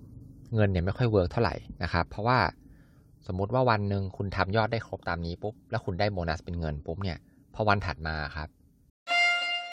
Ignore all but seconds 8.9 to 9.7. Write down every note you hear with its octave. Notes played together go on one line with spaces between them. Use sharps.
F5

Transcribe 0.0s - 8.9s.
เงินเนี่ยไม่ค่อย work เท่าไหร่นะครับ เพราะว่า สมมุติว่าวันหนึ่งคุณทำยอดได้ครบตามนี้ปุ๊บแล้วคุณได้โบนัสเป็นเงินปุ๊บเนี่ยพอวันถัดมาครับ